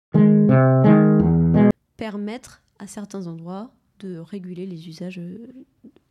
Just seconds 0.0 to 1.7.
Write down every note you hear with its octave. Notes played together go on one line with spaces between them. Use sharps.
D#3 G#3
C3
D#3 G#3
E2
B2 G#3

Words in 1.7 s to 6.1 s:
permettre à certains endroits de réguler les usages